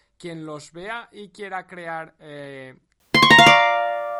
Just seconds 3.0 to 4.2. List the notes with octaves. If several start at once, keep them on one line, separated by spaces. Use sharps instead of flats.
C6
C#6
A#5
F5
D5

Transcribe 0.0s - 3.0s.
quien los vea y quiera crear eh,